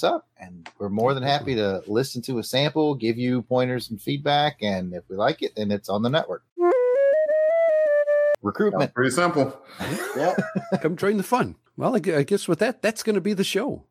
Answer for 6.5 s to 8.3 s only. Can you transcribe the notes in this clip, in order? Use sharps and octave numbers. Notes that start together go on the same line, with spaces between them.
F4
C5
B4
C#5
D#5
D5
D#5
E5
D#5
D5
D5